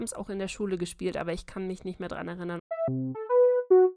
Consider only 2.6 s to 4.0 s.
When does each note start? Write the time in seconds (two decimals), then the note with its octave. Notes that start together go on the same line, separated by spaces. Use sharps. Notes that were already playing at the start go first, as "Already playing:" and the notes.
2.71 E5
2.88 C3
3.15 A4
3.29 B4
3.70 F#4